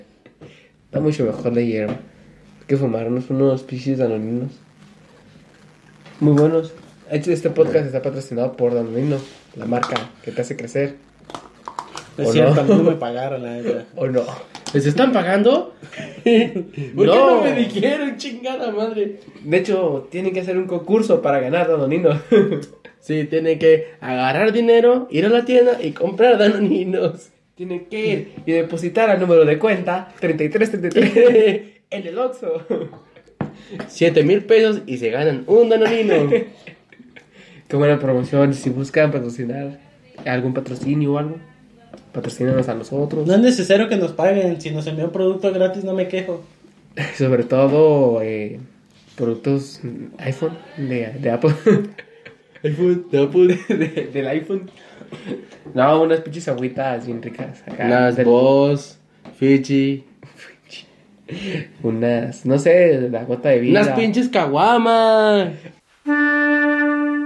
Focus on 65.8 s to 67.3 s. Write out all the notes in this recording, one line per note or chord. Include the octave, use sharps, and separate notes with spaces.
D4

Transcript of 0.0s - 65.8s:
Está mucho mejor la hierba. Hay que fumarnos unos pichis danoninos. Muy buenos. Este este podcast está patrocinado por Danonino, la marca que te hace crecer. Es ¿O cierto, no? me pagaron la neta. ¿O no? ¿Les están pagando? ¿Por No. qué no me dijeron, chingada madre? De hecho, tienen que hacer un concurso para ganar Danoninos. Sí, tiene que agarrar dinero, ir a la tienda y comprar danoninos. tienen que ir y depositar al número de cuenta 3333 en el Oxxo. 7 mil pesos y se ganan un danonino. Qué buena promoción. Si buscan patrocinar algún patrocinio o algo, patrocínanos a nosotros. No es necesario que nos paguen. Si nos envían un producto gratis, no me quejo. Sobre todo eh, productos iPhone de, de Apple. iPhone, de Apple. De- del iPhone. No, unas pinches agüitas bien ricas. Acá. Unas Del- Boss, Fiji. unas, no sé, la gota de vida. Unas pinches caguamas.